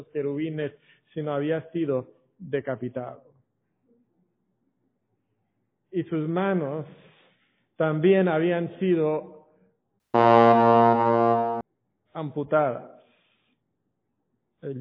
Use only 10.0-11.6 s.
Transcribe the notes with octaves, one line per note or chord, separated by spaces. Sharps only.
A#2
A#2
A#2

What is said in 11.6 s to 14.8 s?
amputadas. El